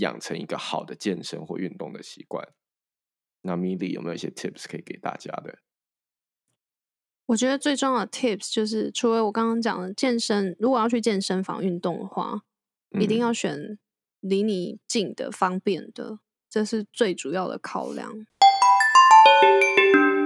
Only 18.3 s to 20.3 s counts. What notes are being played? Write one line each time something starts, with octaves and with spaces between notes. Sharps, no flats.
G5
B5
A6
C6
A5
C#5
G4
D7
G4
D4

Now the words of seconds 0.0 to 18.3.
养成一个好的健身或运动的习惯。那米莉有没有一些 tips 可以给大家的？我觉得最重要的 tips 就是，除了我刚刚讲的健身，如果要去健身房运动的话，一定要选。离你近的、方便的，这是最主要的考量。